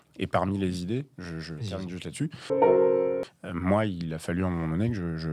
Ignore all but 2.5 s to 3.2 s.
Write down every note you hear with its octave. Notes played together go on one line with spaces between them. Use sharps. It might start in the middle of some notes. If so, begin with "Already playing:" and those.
Already playing: C#3 A4 A#4 C5
F#3 A#4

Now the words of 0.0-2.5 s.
Et parmi les idées, je, je termine juste là-dessus.